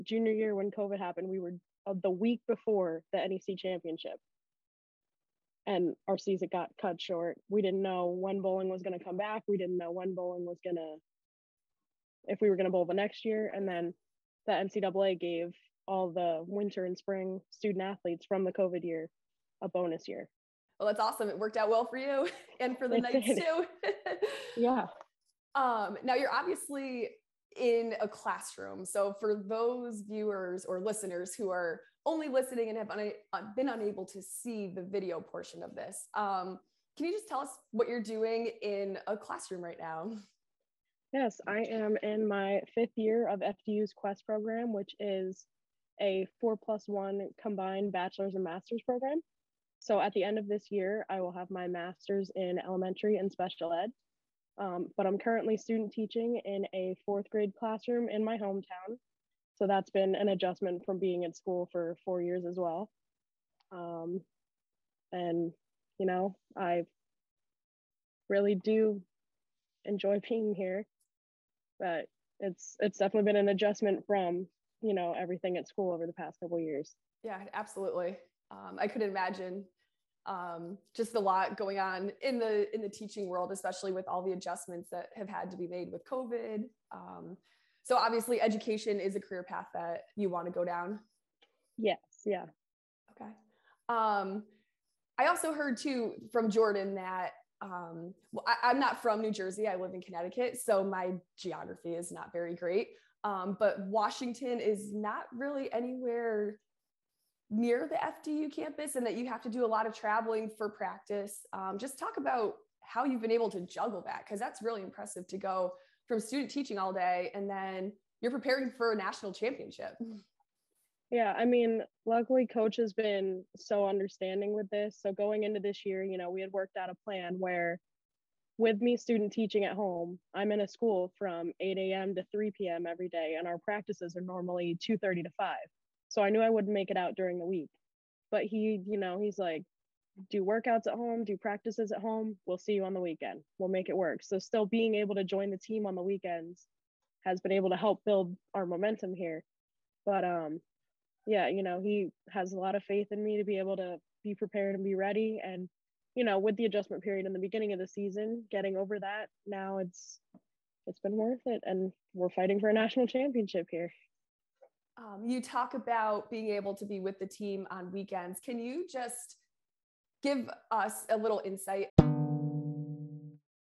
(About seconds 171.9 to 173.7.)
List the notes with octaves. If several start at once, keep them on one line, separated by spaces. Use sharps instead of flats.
D3 D#3 B3